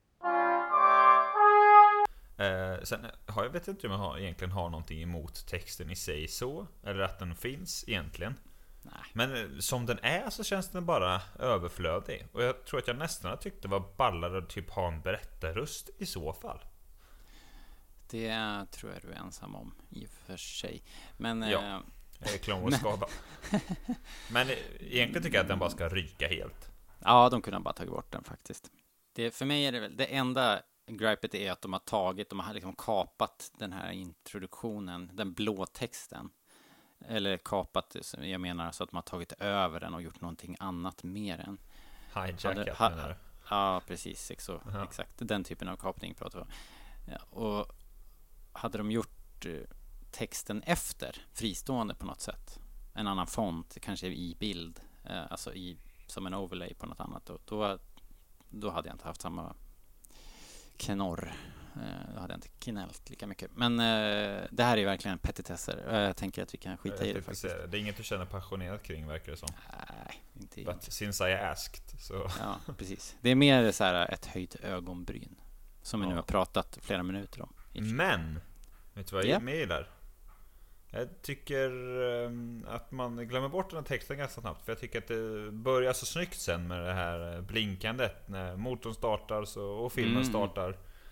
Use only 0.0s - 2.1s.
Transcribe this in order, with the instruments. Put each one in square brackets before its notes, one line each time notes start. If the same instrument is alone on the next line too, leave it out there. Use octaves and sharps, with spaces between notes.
[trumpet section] G3 C#4 F4
A3 G4 C#5 D5 C6 D6
G#4